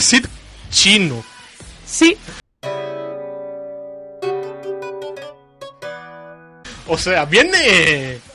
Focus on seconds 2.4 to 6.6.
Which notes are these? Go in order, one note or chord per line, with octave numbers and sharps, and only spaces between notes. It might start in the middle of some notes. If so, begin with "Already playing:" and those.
C#3 G3 B3 E4
C#3 G3 B3 F#4
A4
G4
B4
D4
C#4
D4
C#5
E3 B3 D5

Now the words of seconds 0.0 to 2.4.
seed chino. Sí.